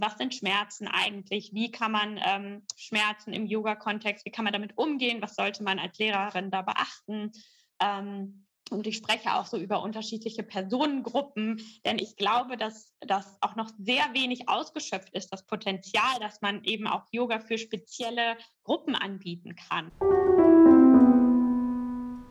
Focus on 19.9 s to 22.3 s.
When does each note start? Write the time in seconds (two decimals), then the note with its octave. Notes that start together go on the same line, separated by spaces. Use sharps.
20.01 G4
20.11 F#4
20.27 F#4
20.38 E4
20.66 C4
20.94 B3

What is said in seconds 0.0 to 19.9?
Was sind Schmerzen eigentlich? Wie kann man ähm, Schmerzen im Yoga-Kontext, wie kann man damit umgehen? Was sollte man als Lehrerin da beachten? Ähm, und ich spreche auch so über unterschiedliche Personengruppen, denn ich glaube, dass das auch noch sehr wenig ausgeschöpft ist, das Potenzial, dass man eben auch Yoga für spezielle Gruppen anbieten kann.